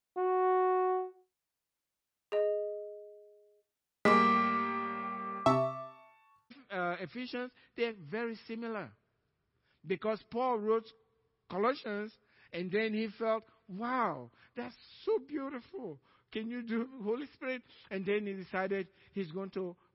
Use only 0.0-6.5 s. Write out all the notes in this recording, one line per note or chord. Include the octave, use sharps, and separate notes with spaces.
F#4
G#4 D#5
A2 G3 G#3 A#3 D6 B6
C3 E5 A5 C#6